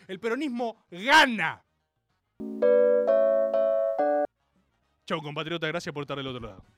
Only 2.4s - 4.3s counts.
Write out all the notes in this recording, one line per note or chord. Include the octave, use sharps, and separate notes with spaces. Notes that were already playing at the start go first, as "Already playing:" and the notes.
Already playing: A3 C#4 F#4
B4 D5
C#5 E5
C#5 E5
D4 A4 D5 F#5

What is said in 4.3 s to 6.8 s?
Chau compatriota, gracias por estar del otro lado.